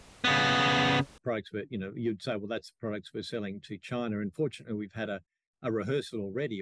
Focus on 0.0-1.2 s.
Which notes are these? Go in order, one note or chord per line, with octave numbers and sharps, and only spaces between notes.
C#3 B3